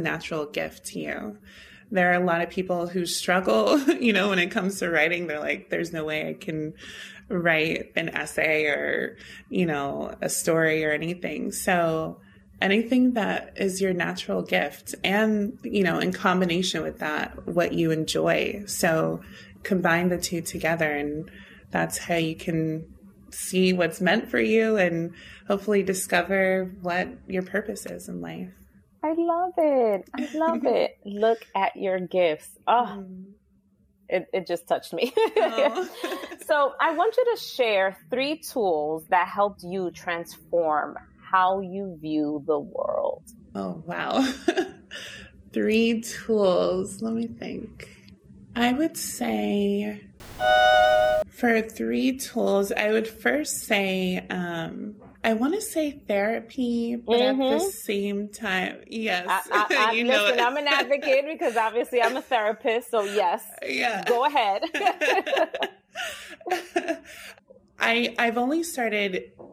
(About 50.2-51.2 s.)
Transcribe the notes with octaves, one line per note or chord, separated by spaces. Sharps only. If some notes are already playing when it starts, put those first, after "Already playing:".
D#5 F#5